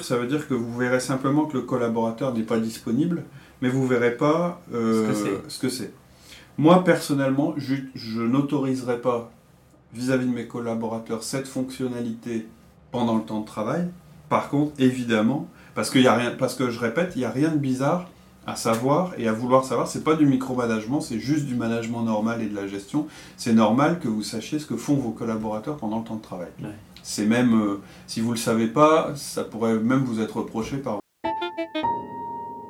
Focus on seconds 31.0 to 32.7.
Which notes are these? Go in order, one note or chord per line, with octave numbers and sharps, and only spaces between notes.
E4 A5
F4
E4
D#4
A#5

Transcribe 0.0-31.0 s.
Ça veut dire que vous verrez simplement que le collaborateur n'est pas disponible, mais vous ne verrez pas euh, ce que c'est. Moi, personnellement, je, n'autoriserai pas vis-à-vis de mes collaborateurs cette fonctionnalité pendant le temps de travail. Par contre, évidemment, parce, y a rien, parce que je répète, il n'y a rien de bizarre à savoir et à vouloir savoir. C'est pas du micromanagement, c'est juste du management normal et de la gestion. C'est normal que vous sachiez ce que font vos collaborateurs pendant le temps de travail. C'est même, euh, si vous le savez pas, ça pourrait même vous être reproché par